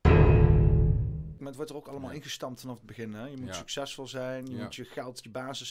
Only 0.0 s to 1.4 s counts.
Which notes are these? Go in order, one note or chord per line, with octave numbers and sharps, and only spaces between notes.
D#1 G#1 C#2 D3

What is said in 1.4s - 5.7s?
maar het wordt er ook allemaal ingestampt vanaf het begin. Hè? Je moet succesvol zijn, je moet je geld, je basis